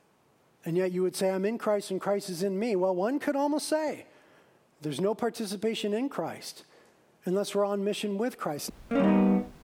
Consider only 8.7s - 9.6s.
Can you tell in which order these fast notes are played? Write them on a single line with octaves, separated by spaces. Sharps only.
A#3 C#4 G3 D#4 B3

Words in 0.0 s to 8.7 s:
And yet you would say, I'm in Christ and Christ is in me. Well, one could almost say there's no participation in Christ unless we're on mission with Christ.